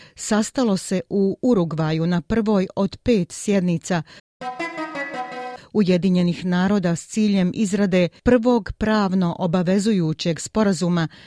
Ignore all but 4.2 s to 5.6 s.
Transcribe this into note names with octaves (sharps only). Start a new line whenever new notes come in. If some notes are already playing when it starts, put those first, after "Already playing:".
B3
E4
D#4
C#4
B3
B3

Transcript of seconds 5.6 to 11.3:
Ujedinjenih naroda s ciljem izrade prvog pravno obavezujućeg sporazuma